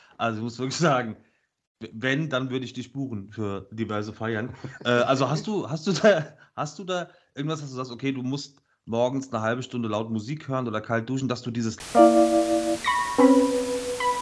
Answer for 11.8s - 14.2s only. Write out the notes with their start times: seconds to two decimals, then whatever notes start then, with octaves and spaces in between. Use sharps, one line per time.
11.95 A#3 E4 D5 F5
12.84 B5 C#6 A#6
13.18 C4 C#4 B4 B5
14.00 B5